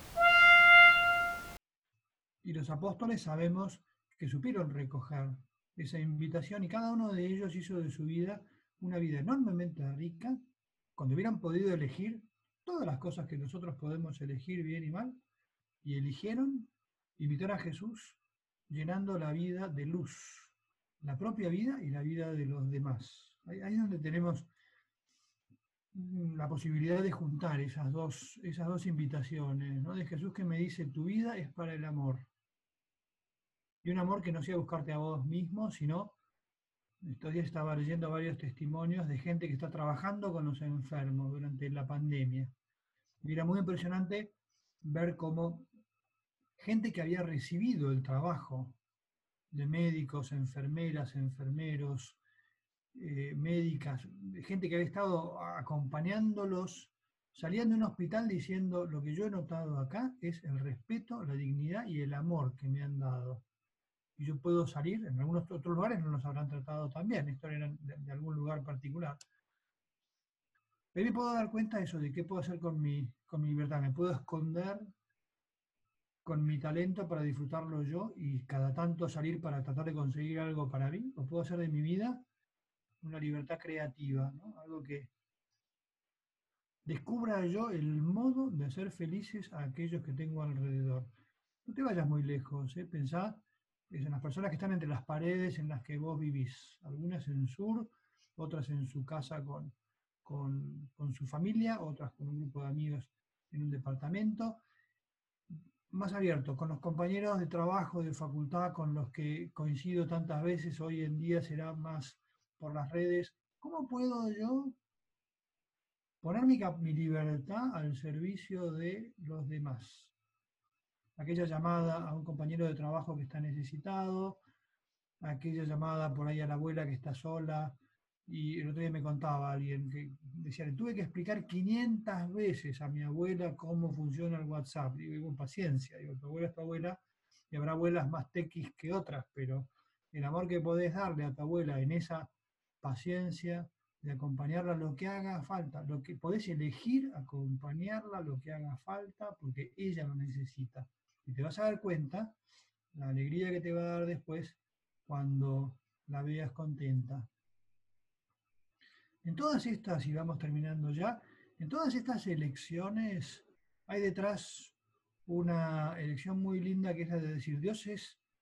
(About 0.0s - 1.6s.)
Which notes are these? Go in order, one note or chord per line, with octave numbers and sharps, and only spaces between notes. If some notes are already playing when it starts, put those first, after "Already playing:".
F5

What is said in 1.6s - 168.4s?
Y los apóstoles sabemos que supieron recoger esa invitación y cada uno de ellos hizo de su vida una vida enormemente rica, cuando hubieran podido elegir todas las cosas que nosotros podemos elegir bien y mal, y eligieron imitar a Jesús llenando la vida de luz, la propia vida y la vida de los demás. Ahí, es donde tenemos la posibilidad de juntar esas dos, esas dos invitaciones, ¿no? de Jesús que me dice, tu vida es para el amor. Y un amor que no sea buscarte a vos mismo, sino estos días estaba leyendo varios testimonios de gente que está trabajando con los enfermos durante la pandemia. Y era muy impresionante ver cómo gente que había recibido el trabajo de médicos, enfermeras, enfermeros, eh, médicas, gente que había estado acompañándolos, salían de un hospital diciendo lo que yo he notado acá es el respeto, la dignidad y el amor que me han dado y yo puedo salir, en algunos otros lugares no nos habrán tratado tan bien, esto era de, algún lugar particular. Pero me puedo dar cuenta de eso, de qué puedo hacer con mi, con mi libertad. Me puedo esconder con mi talento para disfrutarlo yo y cada tanto salir para tratar de conseguir algo para mí, o puedo hacer de mi vida una libertad creativa, algo que descubra yo el modo de hacer felices a aquellos que tengo alrededor. No te vayas muy lejos, ¿eh? pensá son las personas que están entre las paredes en las que vos vivís, algunas en sur, otras en su casa con, con, su familia, otras con un grupo de amigos en un departamento, más abierto, con los compañeros de trabajo, de facultad, con los que coincido tantas veces, hoy en día será más por las redes. ¿Cómo puedo yo poner mi, mi libertad al servicio de los demás? aquella llamada a un compañero de trabajo que está necesitado, aquella llamada por ahí a la abuela que está sola Y el otro día me contaba alguien que decía, le tuve que explicar 500 veces a mi abuela cómo funciona el WhatsApp. Digo, con paciencia, digo, tu abuela es tu abuela y habrá abuelas más tequis que otras, pero el amor que podés darle a tu abuela en esa paciencia de acompañarla lo que haga falta, lo que podés elegir acompañarla lo que haga falta porque ella lo necesita. Y te vas a dar cuenta la alegría que te va a dar después cuando la veas contenta. En todas estas, y vamos terminando ya, en todas estas elecciones hay detrás una elección muy linda que es la de decir, Dios es,